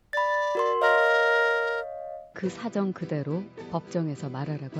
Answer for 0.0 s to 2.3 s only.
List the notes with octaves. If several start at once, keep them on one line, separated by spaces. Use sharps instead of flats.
D5 B5 A6
F#4 A#4 C6
A#4 C#5 D#5 F5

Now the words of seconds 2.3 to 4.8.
그 사정 그대로 법정에서 말하라고